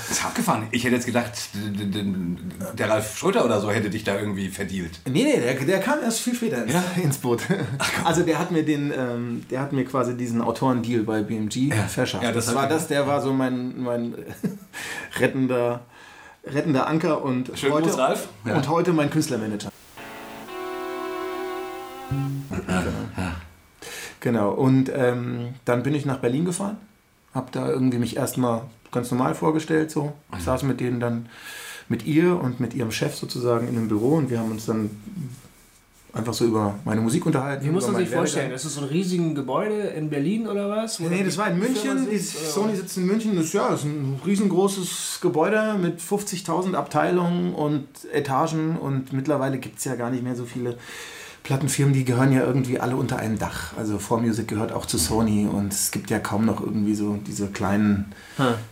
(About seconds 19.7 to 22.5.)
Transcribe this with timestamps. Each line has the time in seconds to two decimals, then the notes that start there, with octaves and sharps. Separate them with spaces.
19.98 A2 C#3
20.48 C4 E4 F#4
22.11 C#3